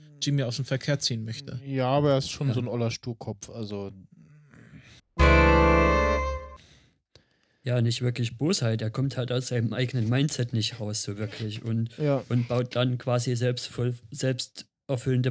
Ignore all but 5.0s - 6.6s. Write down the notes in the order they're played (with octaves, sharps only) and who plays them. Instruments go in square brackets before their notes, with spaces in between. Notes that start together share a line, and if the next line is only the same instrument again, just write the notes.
[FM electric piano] C#2 [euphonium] E3 [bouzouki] G#3 A3 D4 [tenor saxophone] C5